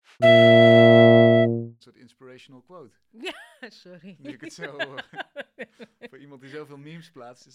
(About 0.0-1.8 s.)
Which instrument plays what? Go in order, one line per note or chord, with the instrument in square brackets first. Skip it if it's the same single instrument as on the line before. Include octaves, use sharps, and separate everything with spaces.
[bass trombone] A#2 [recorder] E5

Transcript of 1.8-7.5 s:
soort inspirational quote. Ja, sorry. Nu ik het zo hoor. Voor iemand die zoveel memes plaatst, is